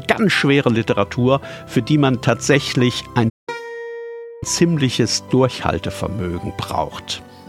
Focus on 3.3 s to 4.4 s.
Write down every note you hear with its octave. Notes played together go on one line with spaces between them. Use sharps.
A#4